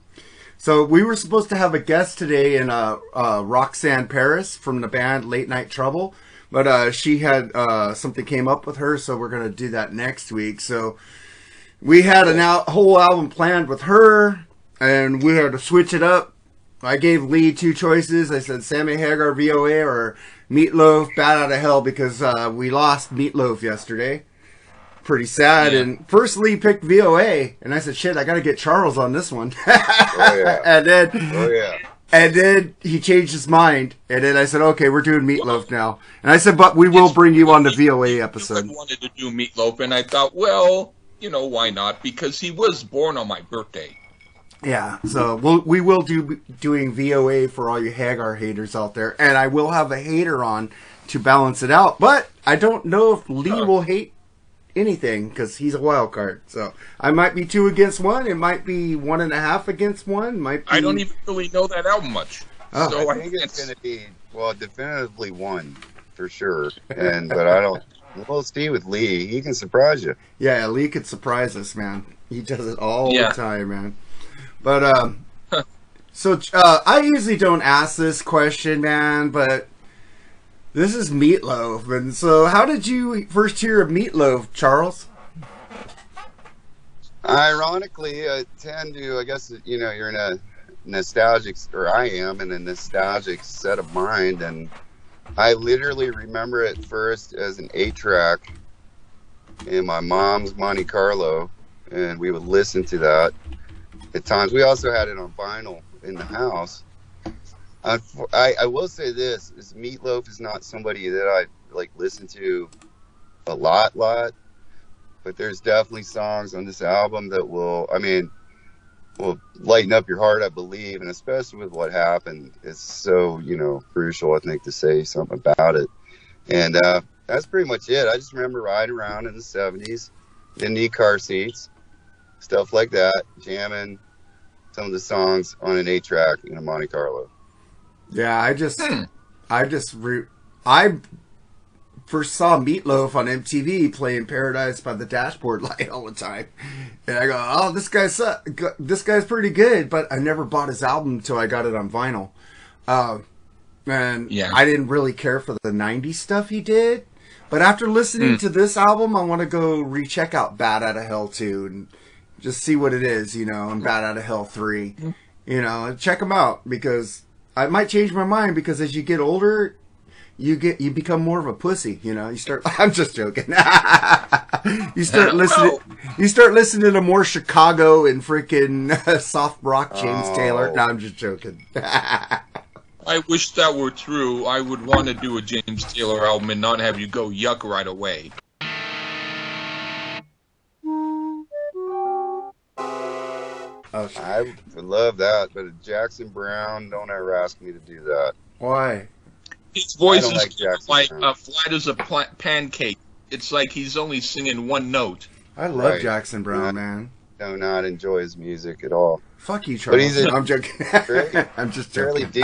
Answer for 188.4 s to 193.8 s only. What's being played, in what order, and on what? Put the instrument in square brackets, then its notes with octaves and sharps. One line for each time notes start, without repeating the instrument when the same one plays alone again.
[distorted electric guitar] D#3 A3
[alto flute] D#4
D5
F#4
[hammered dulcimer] G4 G5
C#4
[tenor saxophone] C3 [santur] C4 G#4 [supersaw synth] F#4 B4 E5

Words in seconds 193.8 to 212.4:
Oh, sh- I would love that, but Jackson Browne, don't ever ask me to do that. why? His voice is like Jackson like Brown. uh, flat as a pla- pancake. It's like he's only singing one note. I love Right. Jackson Browne, Yeah. man. Do not enjoy his music at all. Fuck you, But Charles. he's a I'm joking. very- I'm just Fairly joking.